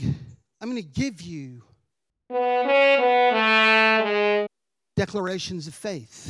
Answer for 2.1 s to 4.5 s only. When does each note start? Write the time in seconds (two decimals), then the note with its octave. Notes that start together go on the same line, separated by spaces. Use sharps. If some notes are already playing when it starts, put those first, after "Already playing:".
2.31 B3
2.65 C#4
2.98 B3
3.32 A3
4.00 G#3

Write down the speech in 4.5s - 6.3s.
declarations of faith.